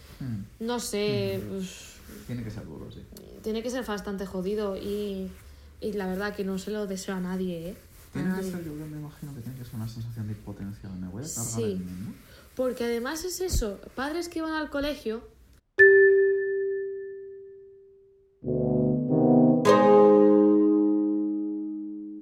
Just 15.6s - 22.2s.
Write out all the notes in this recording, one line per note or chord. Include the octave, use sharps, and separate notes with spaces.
G4 A6
D2 B2
C3 D#3 B3
G#3 D#4 C5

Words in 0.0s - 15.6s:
Hmm. no sé, pues, Tiene que ser duro, sí. tiene que ser bastante jodido y, y la verdad que no se lo deseo a nadie, ¿eh? A Tiene que nadie. ser, yo me imagino que tiene que ser una sensación de impotencia. Me voy a cargar Sí. el. Porque además es eso, padres que van al colegio